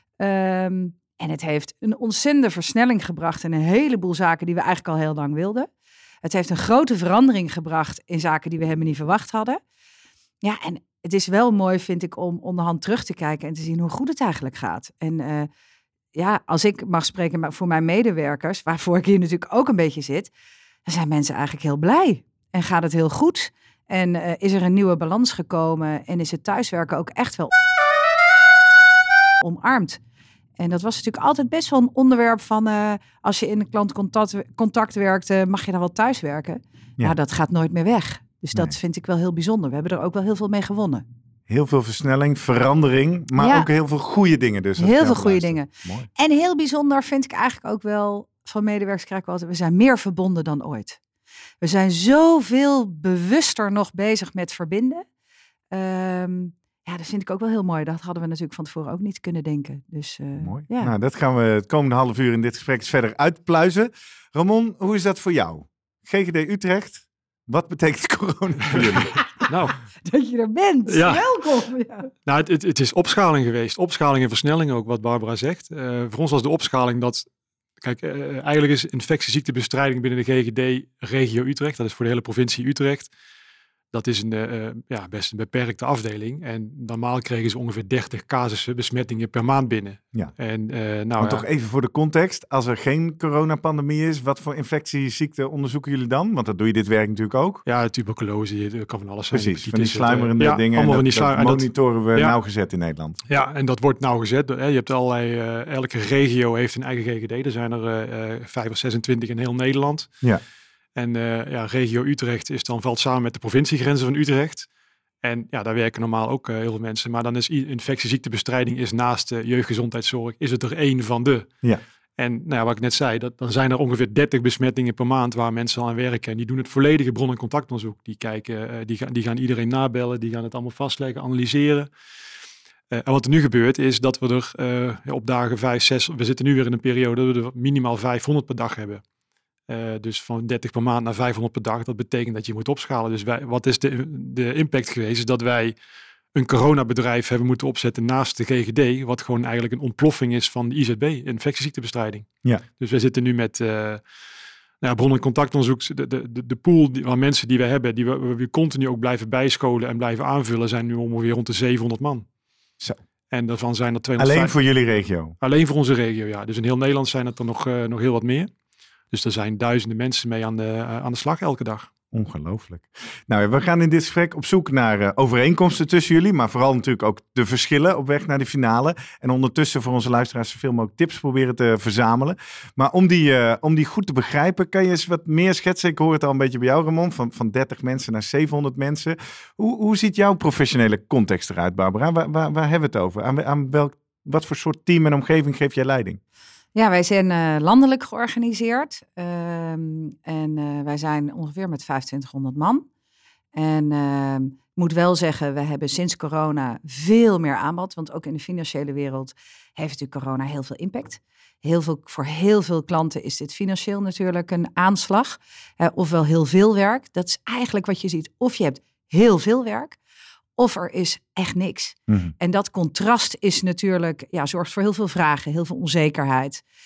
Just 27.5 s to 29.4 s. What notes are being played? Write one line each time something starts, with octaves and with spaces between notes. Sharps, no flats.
F#5
D5
D#5
E5
F5
F#5
G5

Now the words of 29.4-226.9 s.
omarmd. En dat was natuurlijk altijd best wel een onderwerp van eh, als je in een klantcontact contact werkte, mag je dan wel thuiswerken? Ja. Nou, dat gaat nooit meer weg. Dus dat vind ik wel heel bijzonder. We hebben er ook wel heel veel mee gewonnen. Heel veel versnelling, verandering, maar Ja. ook heel veel goede dingen dus. Heel veel goede dingen. Mooi. En heel bijzonder vind ik eigenlijk ook wel van medewerkers krijg ik altijd, we zijn meer verbonden dan ooit. We zijn zoveel bewuster nog bezig met verbinden. Ehm, ja, dat vind ik ook wel heel mooi. Dat hadden we natuurlijk van tevoren ook niet kunnen denken. Dus, eh, Mooi. Ja. Nou, dat gaan we het komende half uur in dit gesprek eens verder uitpluizen. Ramon, hoe is dat voor jou? GGD Utrecht, wat betekent corona voor jullie? Nou, Dat je er bent. Ja. Welkom. Ja. nou het, het, het is opschaling geweest. Opschaling en versnelling ook, wat Barbara zegt. Eh, voor ons was de opschaling dat... Kijk, eh, eigenlijk is infectieziektebestrijding binnen de GGD regio Utrecht. Dat is voor de hele provincie Utrecht. Dat is een eh, ja, best een beperkte afdeling. En normaal kregen ze ongeveer 30 casussen besmettingen per maand binnen. Ja. En eh, nou, Maar ja, toch even voor de context. Als er geen coronapandemie is, wat voor infectieziekten onderzoeken jullie dan? Want dat doe je dit werk natuurlijk ook. ja, tuberculose, dat kan van alles zijn. Precies, van die Hepatitis, sluimerende ja, dingen. En Allemaal dat, van die dat sluimer. en dat- monitoren we Ja. nauwgezet in Nederland. Ja, en dat wordt nauwgezet. Hè. Je hebt allerlei, elke regio heeft een eigen GGD. Er zijn er eh, eh, vijf of 26 in heel Nederland. Ja. En eh, ja, regio Utrecht is dan, valt samen met de provinciegrenzen van Utrecht. En ja, daar werken normaal ook eh, heel veel mensen. Maar dan is infectieziektebestrijding is naast de jeugdgezondheidszorg, is het er één van de. Ja. En nou ja, wat ik net zei, dat, dan zijn er ongeveer 30 besmettingen per maand waar mensen aan werken. En die doen het volledige bron- en contactonderzoek. Die, kijken, eh, die, gaan, die gaan iedereen nabellen, die gaan het allemaal vastleggen, analyseren. En wat er nu gebeurt is dat we er op dagen 5, 6, we zitten nu weer in een periode dat we er minimaal 500 per dag hebben. Eh, dus van 30 per maand naar 500 per dag, dat betekent dat je moet opschalen. Dus wij, wat is de, de impact geweest? Is dat wij een coronabedrijf hebben moeten opzetten naast de GGD, wat gewoon eigenlijk een ontploffing is van de IZB, infectieziektebestrijding. Ja. Dus wij zitten nu met eh nou ja, bron- en contactonderzoek, de, de, de, de pool die, van mensen die we hebben, die we, we continu ook blijven bijscholen en blijven aanvullen, zijn nu ongeveer rond de 700 man. Zo. En daarvan zijn er 250. Alleen voor jullie regio. Alleen voor onze regio, ja. Dus in heel Nederland zijn het er nog, eh, nog heel wat meer. Dus er zijn duizenden mensen mee aan de, eh, aan de slag elke dag. Ongelooflijk. Nou, we gaan in dit gesprek op zoek naar eh, overeenkomsten tussen jullie, maar vooral natuurlijk ook de verschillen op weg naar de finale. En ondertussen voor onze luisteraars zoveel mogelijk tips proberen te verzamelen. Maar om die, eh, om die goed te begrijpen, kan je eens wat meer schetsen. Ik hoor het al een beetje bij jou, Ramon, van, van 30 mensen naar 700 mensen. Hoe, hoe ziet jouw professionele context eruit, Barbara? Waar, waar, waar hebben we het over? Aan, aan welk, wat voor soort team en omgeving geef jij leiding? Ja, wij zijn eh, landelijk georganiseerd. Ehm, en eh, wij zijn ongeveer met 2500 man. En ehm, moet wel zeggen, we hebben sinds corona veel meer aanbod. Want ook in de financiële wereld heeft natuurlijk corona heel veel impact. Heel veel, voor heel veel klanten is dit financieel natuurlijk een aanslag. Uh, ofwel heel veel werk. Dat is eigenlijk wat je ziet. Of je hebt heel veel werk, of er is echt niks. Mhm. En dat contrast is natuurlijk, ja, zorgt voor heel veel vragen, heel veel onzekerheid.